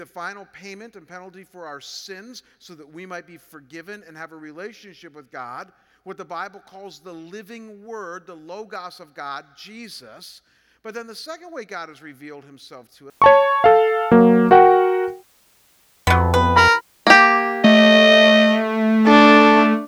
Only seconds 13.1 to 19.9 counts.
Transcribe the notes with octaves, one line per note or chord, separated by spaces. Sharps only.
C#5 A5 C#6
A4 F5
F#3 A#3
F#4 A#4 F#5 G5
F2 F#3 B3
B3 B4
A#4 B5
A#3 G4
A3 D#5
D4 A4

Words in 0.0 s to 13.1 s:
the final payment and penalty for our sins so that we might be forgiven and have a relationship with God. What the Bible calls the living word, the Logos of God, Jesus. But then the second way God has revealed himself to